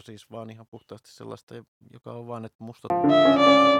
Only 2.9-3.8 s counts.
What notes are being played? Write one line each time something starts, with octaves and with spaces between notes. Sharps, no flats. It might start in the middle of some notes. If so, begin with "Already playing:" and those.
Already playing: F3
D3
E5
C#4
D5
C#4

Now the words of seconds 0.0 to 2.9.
siis vaan ihan puhtaasti sellaista, joka on vaan, että musta